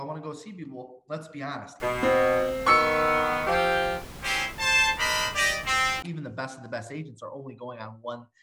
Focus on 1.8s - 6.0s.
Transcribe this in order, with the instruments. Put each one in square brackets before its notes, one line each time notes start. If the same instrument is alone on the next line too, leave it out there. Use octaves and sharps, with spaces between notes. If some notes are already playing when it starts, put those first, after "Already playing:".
[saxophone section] B2
[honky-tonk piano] C4
[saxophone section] D#3 B3 [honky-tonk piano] C#6 E6 C#7
[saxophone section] F3 G4
[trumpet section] C4 C#4 E4 G4 G#4 C5
C5 A5
D4 A#4 C5 D#5 B5
G4 D5 D#5
C4